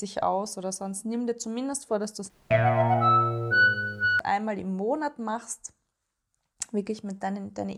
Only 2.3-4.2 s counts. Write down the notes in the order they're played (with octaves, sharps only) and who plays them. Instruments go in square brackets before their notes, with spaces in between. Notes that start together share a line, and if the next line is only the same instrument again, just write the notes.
[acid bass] A#2 [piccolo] E5
[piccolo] F#5
E5
F#5
E6
[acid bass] G#2 [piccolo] F#6
[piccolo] F#6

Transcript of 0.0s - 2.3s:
sich aus oder sonst nimm dir zumindest vor, dass du es